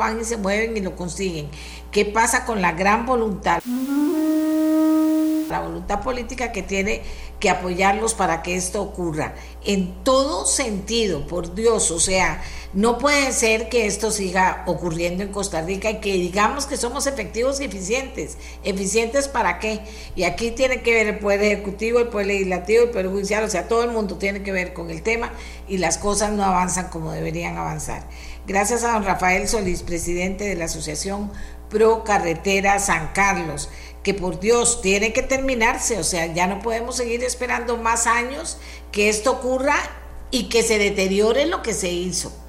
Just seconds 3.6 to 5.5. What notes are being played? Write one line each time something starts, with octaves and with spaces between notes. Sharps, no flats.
B3
C4
C#4
D4
F4
D#4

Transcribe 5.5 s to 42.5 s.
la voluntad política que tiene que apoyarlos para que esto ocurra? En todo sentido, por Dios, o sea, no puede ser que esto siga ocurriendo en Costa Rica y que digamos que somos efectivos y eficientes. ¿Eficientes para qué? Y aquí tiene que ver el Poder Ejecutivo, el Poder Legislativo, el Poder Judicial, o sea, todo el mundo tiene que ver con el tema y las cosas no avanzan como deberían avanzar. Gracias a don Rafael Solís, presidente de la Asociación Pro Carretera San Carlos, que por Dios tiene que terminarse, o sea, ya no podemos seguir esperando más años que esto ocurra y que se deteriore lo que se hizo.